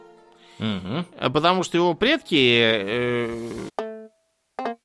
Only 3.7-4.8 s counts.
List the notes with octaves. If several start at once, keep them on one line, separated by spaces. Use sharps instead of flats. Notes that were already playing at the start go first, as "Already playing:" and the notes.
A3
C4
A#3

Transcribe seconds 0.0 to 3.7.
Угу. Потому что его предки, э,